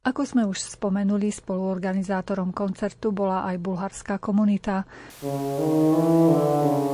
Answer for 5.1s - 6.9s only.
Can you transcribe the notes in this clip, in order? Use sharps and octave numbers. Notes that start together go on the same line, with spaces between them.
C#3
D#3
E3
D3
C#3